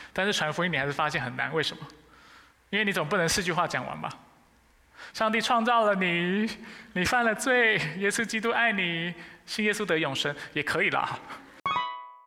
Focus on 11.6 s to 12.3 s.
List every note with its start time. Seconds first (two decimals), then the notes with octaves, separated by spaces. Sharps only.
11.66 C#6
11.71 D#6
11.76 B5